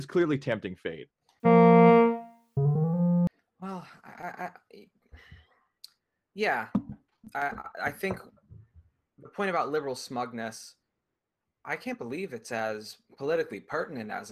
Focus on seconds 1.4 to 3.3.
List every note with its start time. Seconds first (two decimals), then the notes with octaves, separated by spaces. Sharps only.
1.45 F3 A#3
2.57 C#3
2.65 D3
2.75 D#3
2.84 E3
2.93 F3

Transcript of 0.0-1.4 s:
clearly tempting fate.